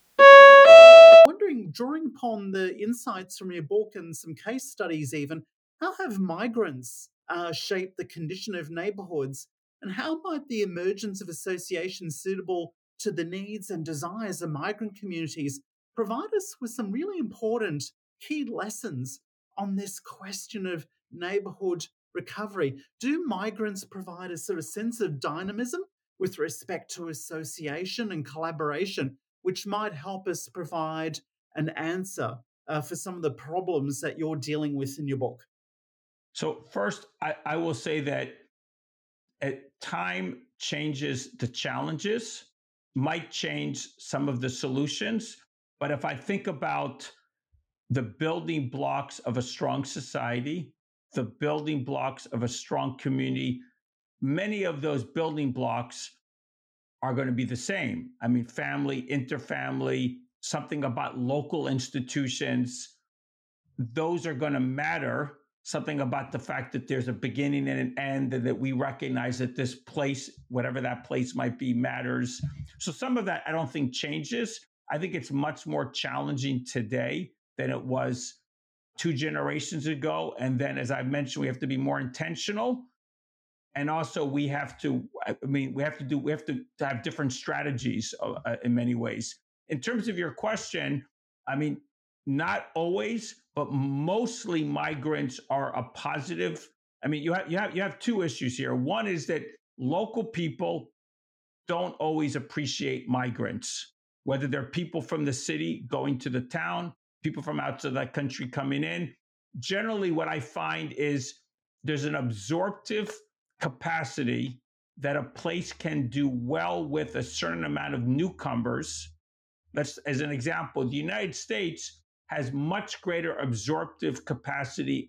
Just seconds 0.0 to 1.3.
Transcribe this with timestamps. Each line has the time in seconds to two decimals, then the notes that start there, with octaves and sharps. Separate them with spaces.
0.20 C#5
0.66 E5